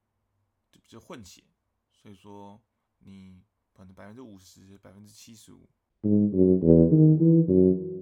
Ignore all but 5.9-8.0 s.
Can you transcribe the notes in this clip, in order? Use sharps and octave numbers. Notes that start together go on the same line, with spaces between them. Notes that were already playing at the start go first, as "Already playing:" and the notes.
G#2
F#2
E2
D#3
E3
F#2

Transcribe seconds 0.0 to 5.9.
就就混血，所以说你可能百分之五十、百分之七十五，